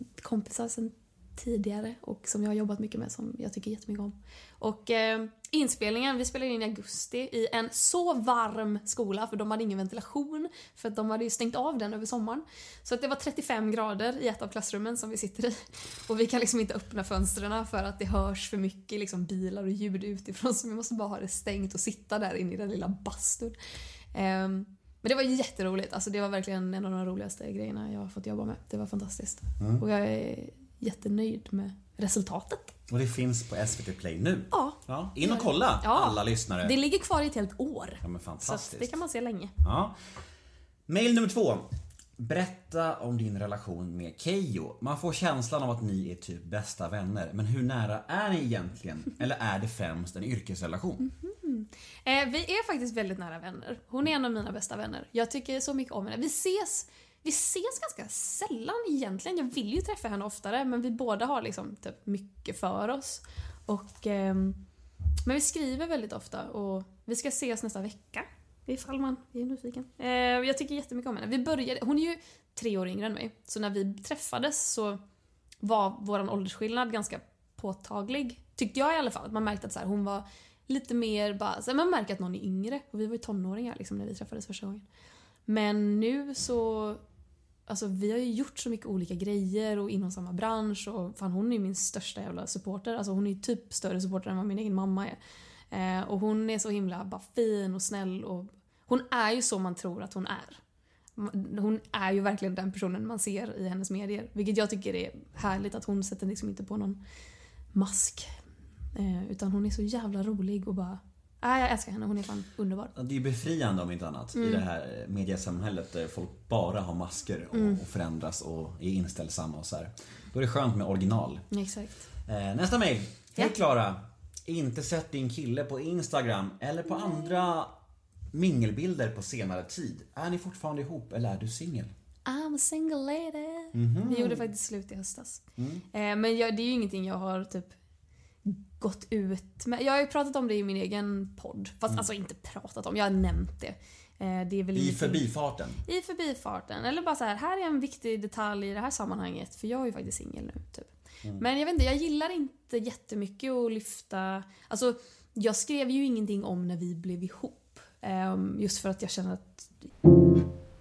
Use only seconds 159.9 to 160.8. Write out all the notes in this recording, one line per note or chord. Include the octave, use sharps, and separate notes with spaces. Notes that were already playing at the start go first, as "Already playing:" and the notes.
F2 C#3 E3